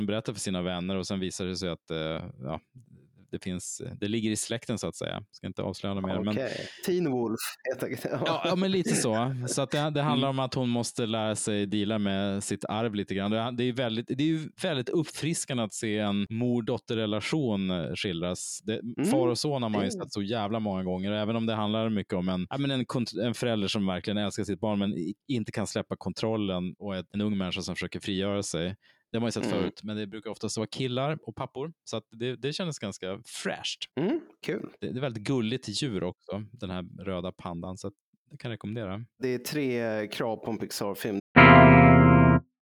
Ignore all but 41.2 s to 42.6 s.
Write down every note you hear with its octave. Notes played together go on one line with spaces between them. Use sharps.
E2 C3 A#3 E4 F4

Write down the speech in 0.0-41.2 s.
hon berättar för sina vänner och sen visar det sig att eh, ja, det, finns, det ligger i släkten så att säga. Ska inte avslöja mer. Okej. Men, Teen Wolf, helt. Ja, ja, men lite så. Så att det, det handlar om att hon måste lära sig deala med sitt arv lite grann. Det, är, väldigt, det är väldigt uppfriskande att se en mor-dotter-relation skildras. Det, Far och son har man ju Mm. sett så jävla många gånger, även om det handlar mycket om en, ja, men en, en förälder som verkligen älskar sitt barn, men inte kan släppa kontrollen och en ung människa som försöker frigöra sig. Det har man ju sett Mm. förut, men det brukar oftast vara killar och pappor. Så att det, det kändes ganska fräscht. Mm, kul. Det, det är väldigt gulligt djur också, den här röda pandan. Så det kan jag rekommendera. Det är tre krav på en Pixar-film.